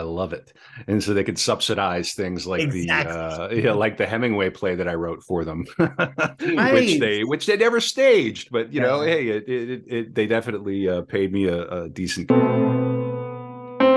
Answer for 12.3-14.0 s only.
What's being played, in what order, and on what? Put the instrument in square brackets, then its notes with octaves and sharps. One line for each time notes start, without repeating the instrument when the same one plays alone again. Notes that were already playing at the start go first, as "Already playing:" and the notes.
Already playing: [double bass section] B2 A3 C4 [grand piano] B3
[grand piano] C4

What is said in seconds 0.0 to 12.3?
love it. And so they could subsidize things like exactly. the uh, yeah, like the Hemingway play that I wrote for them, right. which they which they never staged. But you yeah. know, hey, it, it, it, they definitely uh, paid me a, a, decent